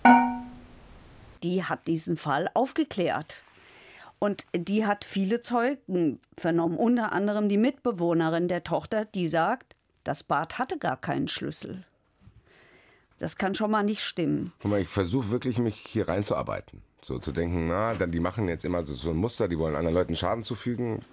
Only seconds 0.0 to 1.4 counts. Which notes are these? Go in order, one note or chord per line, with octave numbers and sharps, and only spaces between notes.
B3 F#5 G5 A#5 F#6 D7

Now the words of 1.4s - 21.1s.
Die hat diesen Fall aufgeklärt. Und die hat viele Zeugen vernommen, unter anderem die Mitbewohnerin der Tochter, die sagt, das Bad hatte gar keinen Schlüssel. Das kann schon mal nicht stimmen. Guck mal, ich versuche wirklich, mich hier reinzuarbeiten. So zu denken, na, dann die machen jetzt immer so, so ein Muster, die wollen anderen Leuten Schaden zufügen,